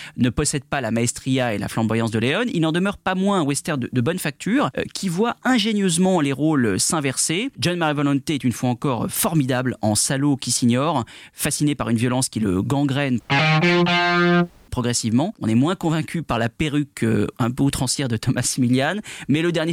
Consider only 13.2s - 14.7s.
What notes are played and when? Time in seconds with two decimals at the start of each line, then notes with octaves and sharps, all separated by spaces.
13.31 C#3
13.39 D#3
13.62 F3
13.88 F3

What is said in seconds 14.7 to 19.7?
progressivement. On est moins convaincu par la perruque euh, un peu outrancière de Thomas Millian, mais le dernier